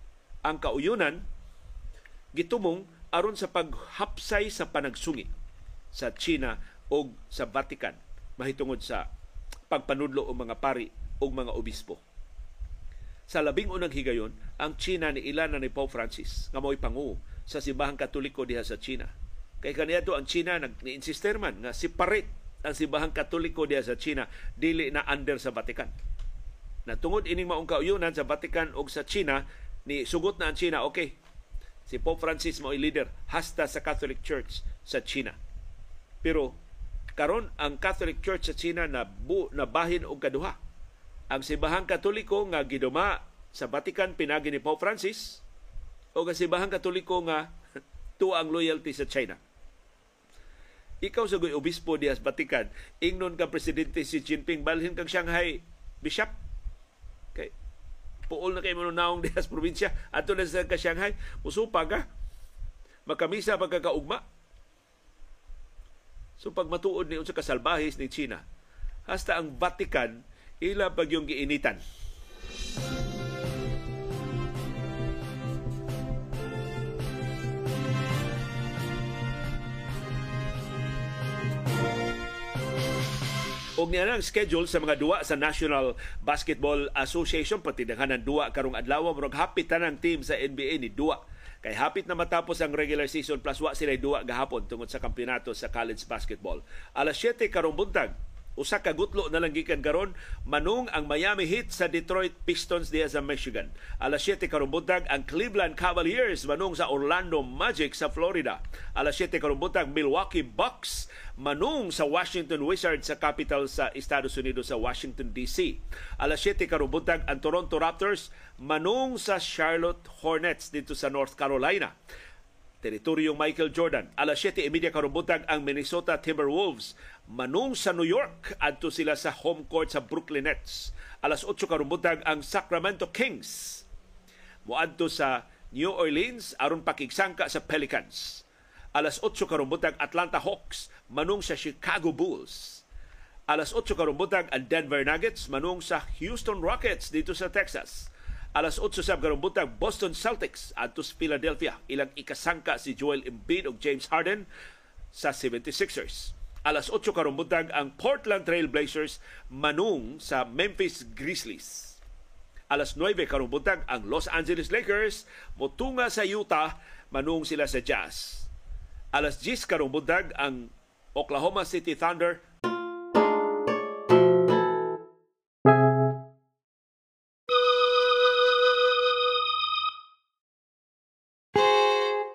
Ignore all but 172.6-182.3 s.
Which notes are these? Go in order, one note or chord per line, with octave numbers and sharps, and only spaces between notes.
F4
G#3 D4 D#4 F4
C#5 D5
B2 F3 E5
E3 E4 A4
C3 G#4 E5 G#5
B4 D#6
F#4 G#4 C5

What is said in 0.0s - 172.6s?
Ang kauyunan gitumong aron sa paghapsay sa panagsungi sa China o sa Vatican mahitungod sa pagpanudlo o mga pari o mga obispo. Sa labing unang higayon, ang China ni ilan na ni Pope Francis nga mo'y pangu sa simbahang katoliko diha sa China. Kay kaniya ang China nag ni-insister man nga separate ang simbahang katoliko diya sa China dili na under sa Vatican. Natungod ining maong kauyunan sa Vatican o sa China ni sugot na ang China okay. Si Pope Francis mo leader hasta sa Catholic Church sa China. Pero karon ang Catholic Church sa China na bu, na bahin og kaduha. Ang simbahang katoliko nga giduma sa Vatican pinagi ni Pope Francis o ang simbahang katoliko nga tuang loyalty sa China ikaw sa goy obispo dias Vatican, ingnon ka presidente si Jinping balhin kang Shanghai bishop. Kay puol na kay mo naong dias probinsya ato na sa ka Shanghai, musupa ka. Makamisa pagkakaugma. So pag matuod ni unsa kasalbahis ni China, hasta ang Vatican ila pag yung giinitan. Og niya ang schedule sa mga duwa sa National Basketball Association pati ng duwa karong adlaw murag hapit tanang team sa NBA ni duwa kay hapit na matapos ang regular season plus wa sila duwa gahapon tungod sa kampeonato sa college basketball. Alas 7 karong buntag usa ka gutlo na lang gikan karon manung ang Miami Heat sa Detroit Pistons diya sa Michigan. Alas 7 karong buntag ang Cleveland Cavaliers manung sa Orlando Magic sa Florida. Alas 7 karong buntag Milwaukee Bucks manung sa Washington Wizards sa capital sa Estados Unidos sa Washington DC. Alas 7 karong buntag ang Toronto Raptors manung sa Charlotte Hornets dito sa North Carolina teritoryong Michael Jordan. Alas 7.30 karumbutag ang Minnesota Timberwolves. Manung sa New York, adto sila sa home court sa Brooklyn Nets. Alas 8 karumbutag ang Sacramento Kings. Muadto sa New Orleans aron pakigsangka sa Pelicans. Alas 8 karumbutag Atlanta Hawks manung sa Chicago Bulls. Alas 8 karumbutag ang Denver Nuggets manung sa Houston Rockets dito sa Texas. Alas 8 sa karumbutag Boston Celtics adto sa Philadelphia. Ilang ikasangka si Joel Embiid ug James Harden sa 76ers. Alas 8 karumbutag ang Portland Trail Blazers manung sa Memphis Grizzlies. Alas 9 karumbutag ang Los Angeles Lakers motunga sa Utah manung sila sa Jazz. Alas 10 karumbutag ang Oklahoma City Thunder